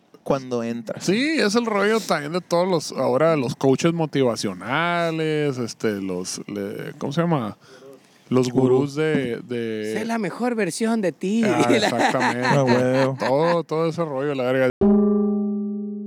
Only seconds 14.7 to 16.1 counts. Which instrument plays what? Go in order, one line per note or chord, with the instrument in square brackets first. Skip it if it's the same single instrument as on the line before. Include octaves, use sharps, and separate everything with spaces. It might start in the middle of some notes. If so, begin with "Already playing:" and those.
[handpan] G#3 G4